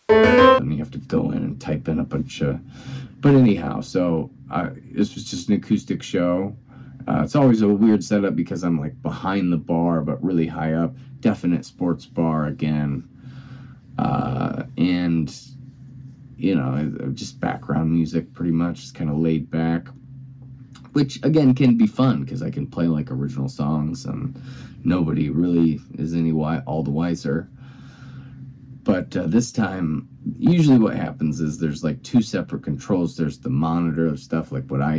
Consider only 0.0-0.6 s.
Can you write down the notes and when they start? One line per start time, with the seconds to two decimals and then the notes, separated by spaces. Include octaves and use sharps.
0.09 A3
0.23 B3
0.38 C4